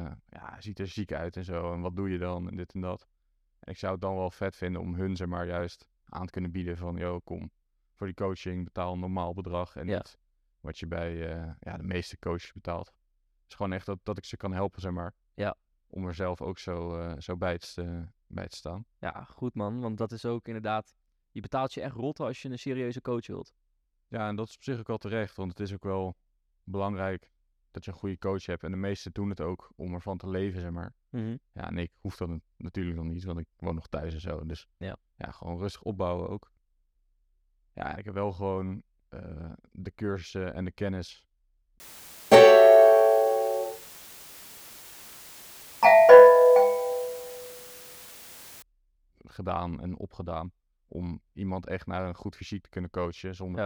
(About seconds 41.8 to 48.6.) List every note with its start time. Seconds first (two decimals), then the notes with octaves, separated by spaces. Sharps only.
42.31 F#4 G4 A4 C#5 E5 G5
45.83 E5 F5 G5 A5 A#5
46.09 B4 C5 D5 D#5 G5 B5
46.56 G5